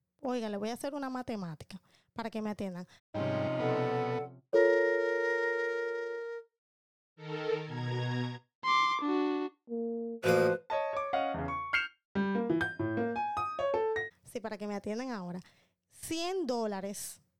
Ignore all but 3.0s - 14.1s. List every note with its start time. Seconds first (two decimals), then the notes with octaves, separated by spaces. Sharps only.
3.15 G#2 C3 F3 G3 C#4 D#4 C#5
3.60 B2 B3 A4 D5 F#5
4.53 F4 A4 A#4 C#5
7.16 D#3 A4 A#4
7.64 B2 A#5 G#6
8.64 C6 D6
9.01 D4 F#4
9.70 A#3
10.24 A1 F3 A#3 F#4 B4 C5 D#6
10.70 C#5 D#5 A5
10.93 C#5 D6
11.13 C#4 D#5 F5 F#5
11.34 E2 C#3
11.48 C#6
11.73 F6 G6 C7 C#7 E7 F7
12.15 G3
12.35 A#3
12.50 E3
12.61 G6
12.79 A2
12.97 A#3
13.16 G#5
13.37 D#6
13.59 C#5
13.74 A4
13.96 A#6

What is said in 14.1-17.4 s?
Sí, para que me atiendan ahora. 100 dólares